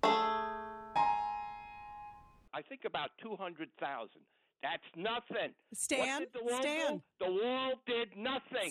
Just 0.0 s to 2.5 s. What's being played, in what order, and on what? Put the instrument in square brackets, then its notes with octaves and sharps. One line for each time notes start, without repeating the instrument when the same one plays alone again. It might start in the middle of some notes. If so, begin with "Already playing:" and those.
[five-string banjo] A3 G#4
[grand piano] G#5 A#5 C6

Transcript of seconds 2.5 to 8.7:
I think about 200,000. That's nothing. Stan, the wall Stan. do? The wall did nothing.